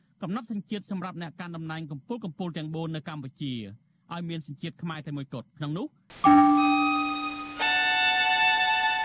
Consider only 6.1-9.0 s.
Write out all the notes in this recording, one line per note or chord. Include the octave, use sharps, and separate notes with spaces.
D4 G5 D6
D#6
F#5 A5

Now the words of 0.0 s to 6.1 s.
កំណត់សញ្ជាតិសម្រាប់អ្នកកាន់តំណែងកម្ពុជាកម្ពុជាទាំង4នៅកម្ពុជា ឲ្យមានសញ្ជាតិខ្មែរតែមួយគត់ក្នុងនោះ